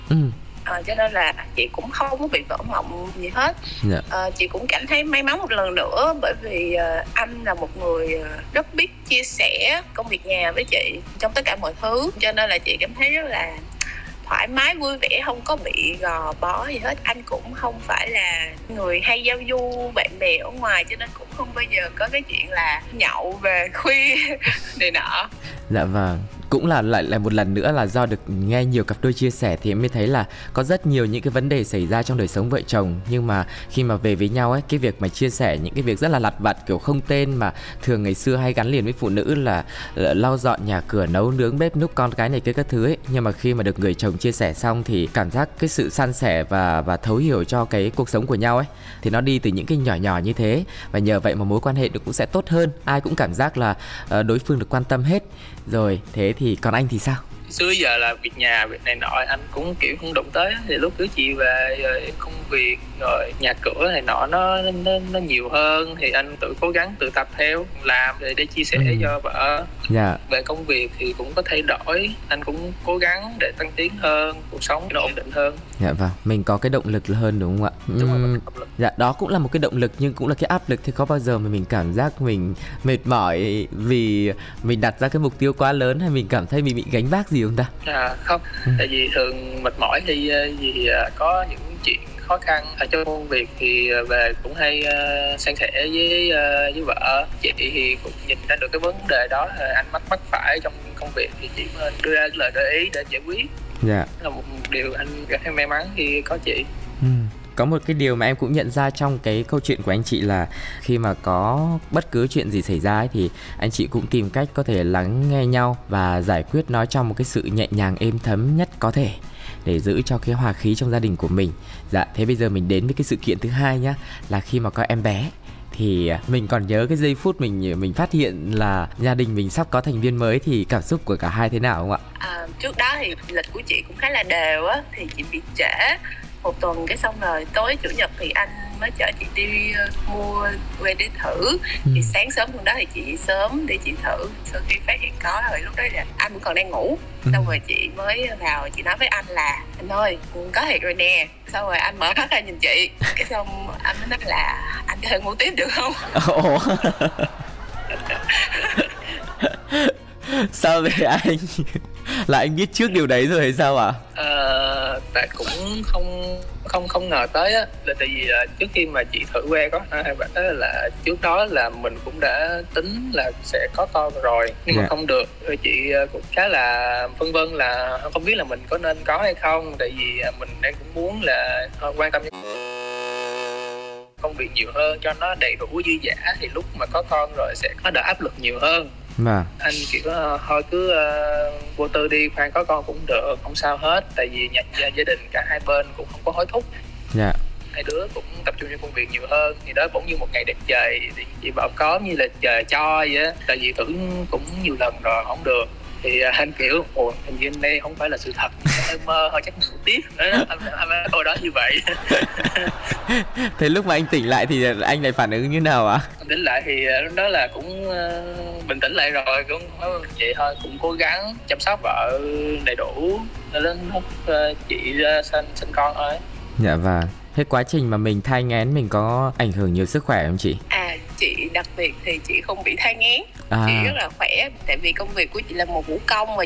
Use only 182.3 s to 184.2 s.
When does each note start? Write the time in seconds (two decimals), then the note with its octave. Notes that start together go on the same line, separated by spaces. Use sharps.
182.32 F#2
182.43 G#2
182.55 B2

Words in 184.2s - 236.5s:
công việc nhiều hơn cho nó đầy đủ dư giả thì lúc mà có con rồi sẽ có đỡ áp lực nhiều hơn mà anh kiểu uh, thôi cứ uh, vô tư đi khoan có con cũng được không sao hết. Tại vì nhà, gia, gia đình cả hai bên cũng không có hối thúc. Dạ. Yeah. hai đứa cũng tập trung cho công việc nhiều hơn. Thì đó cũng như một ngày đẹp trời. Thì chị bảo có như là trời cho vậy á. Tại vì thử cũng nhiều lần rồi không được thì uh, anh kiểu ồ hình như đây không phải là sự thật. Em mơ hơi chắc ngủ tiếp. Anh anh hồi đó như vậy. Thế lúc mà anh tỉnh lại thì anh lại phản ứng như nào ạ? À? tỉnh lại thì lúc đó là cũng uh, bình tĩnh lại rồi cũng vậy thôi cũng cố gắng chăm sóc vợ đầy đủ. Đến lúc uh, chị uh, sinh sinh con thôi dạ vâng thế quá trình mà mình thai ngén mình có ảnh hưởng nhiều sức khỏe không chị à chị đặc biệt thì chị không bị thai ngén à. chị rất là khỏe tại vì công việc của chị là một vũ công và